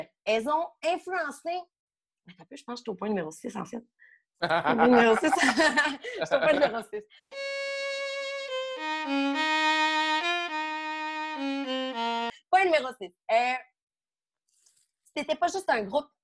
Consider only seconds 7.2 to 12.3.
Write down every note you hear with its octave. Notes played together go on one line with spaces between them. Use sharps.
C#5
C5
D#4
C#4
D#4
F4
D#4
C#4
C4
A#3